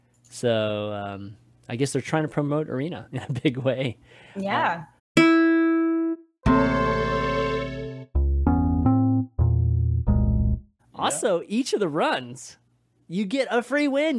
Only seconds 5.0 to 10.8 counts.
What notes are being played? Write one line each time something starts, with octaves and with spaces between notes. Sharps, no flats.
E4
A1 C3 A#3 A4 C5 C#5
C#2
G1 E2 B3 C#4
A2 C4
E2 A#2
E1 C2 A#2 G#3